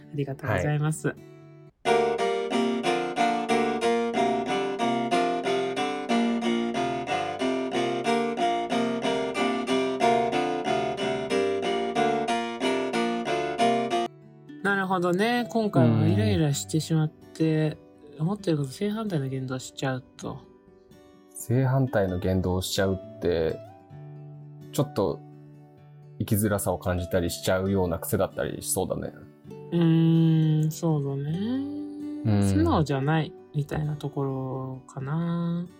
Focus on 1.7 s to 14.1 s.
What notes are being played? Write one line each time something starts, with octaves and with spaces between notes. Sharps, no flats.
D2 D3 A#3 G4 A#4
A#2 G3 A#3
C2 A#2 A#3 G4
D3 F3 C4 F4 A#4
D3 F3 A#3 D4
D2 D3 A#3 G4 A#4
A#2 A#3 F4 A#4
D2 C3 A#3
F2 D3 G3
C2 A#2 A#3
C3 F3 D4 F4 A#4
C2 C3 F3 C4
D3 G3 C4
A#1 A#2 G3 D4
A#1 A#2 A#3
D2 C3 F3
G2 D3 F3
F2 C3 G3
C2 A#2 F3 C4
D3 A#3 G4 A#4
A#1 A#2 A#3
C2 C3 F3 A#3
D2 C3 G3 A#3
C2 A#2 G3 D4 G4
F2 C3 G3 C4 G4
D2 C3 A#3 F4 A#4
F2 D3 F3
D2 C3 F3
D2 C3 G3
G2 G3 C4 A#4
A#1 A#2 G3
D2 D3 A#3
A#2 A#3 F4 A#4
F2 C3 G3 D4 A#4
A#2 F3 D4 A#4
D2 D3 F3
C3 G3 A#3 F4 A#4
A#2 F3 A#3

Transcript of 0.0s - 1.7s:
ありがとうございます。